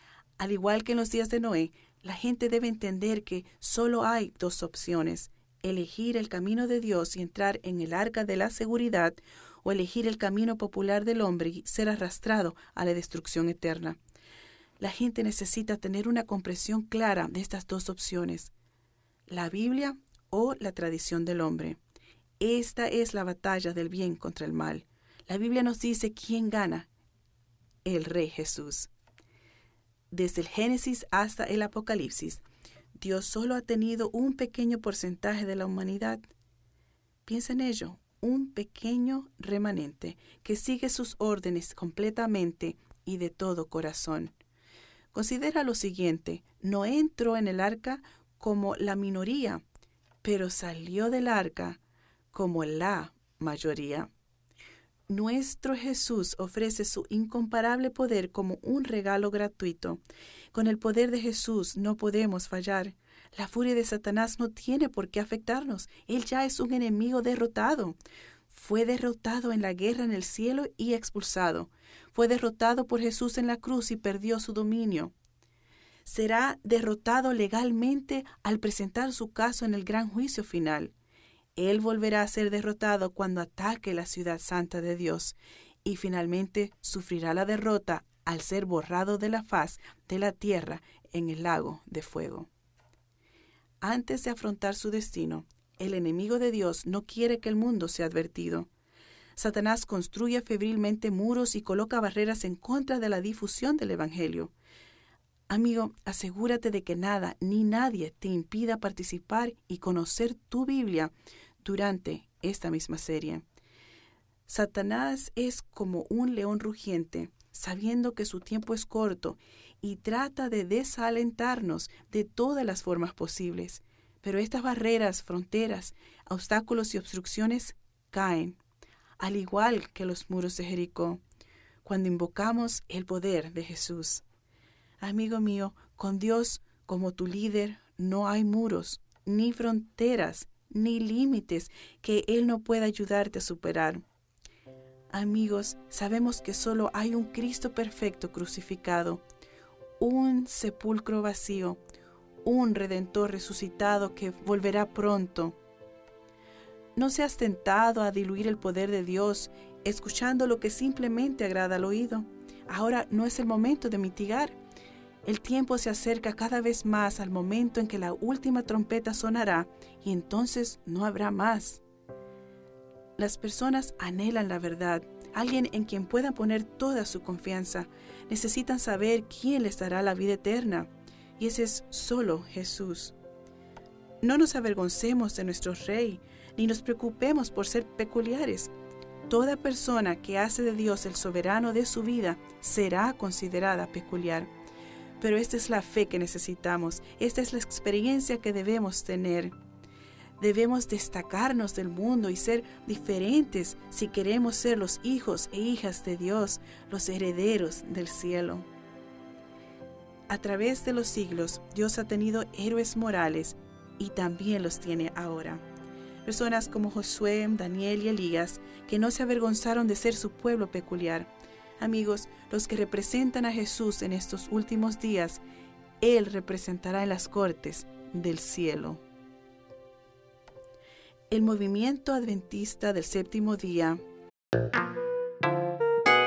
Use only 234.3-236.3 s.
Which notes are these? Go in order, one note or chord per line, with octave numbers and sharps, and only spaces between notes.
A#1
F3 A#3 B3
B4
D3 F3 E4
A#4
B2 G#4 F#5